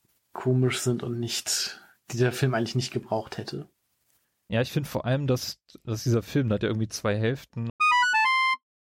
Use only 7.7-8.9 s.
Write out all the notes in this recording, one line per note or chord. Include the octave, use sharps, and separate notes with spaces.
D#6
B5
F#6
A5
C6